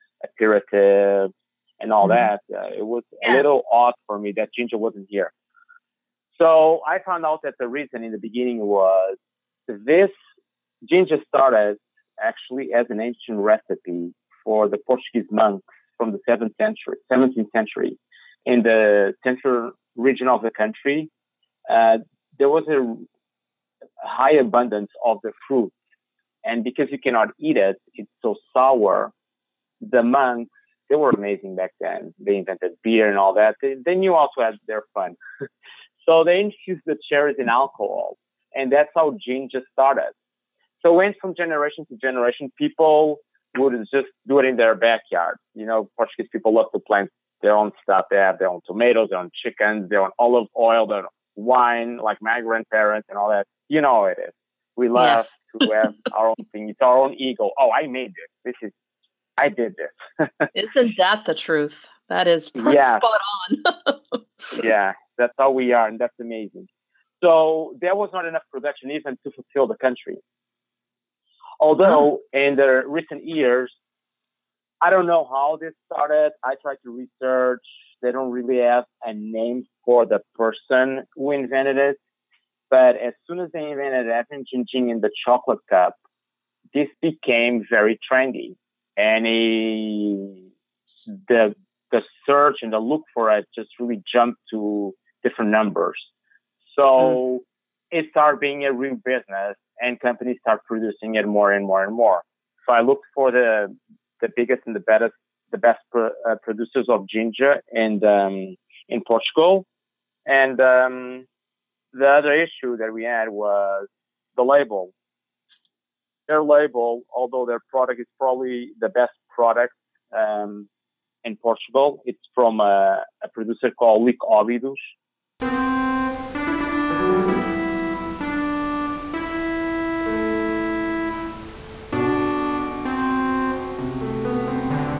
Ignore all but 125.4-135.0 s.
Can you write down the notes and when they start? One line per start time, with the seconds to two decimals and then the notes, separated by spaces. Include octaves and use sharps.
125.42 B3 C4
126.35 D4
126.47 E4
126.61 D4
126.90 E3
126.99 F#3
127.09 G3
127.19 A3
127.28 B3 E4
128.21 D4
129.14 E4
130.06 A3
131.92 B2 D4
132.85 C4
133.78 C3
134.01 A3
134.25 B3
134.48 C4
134.70 D3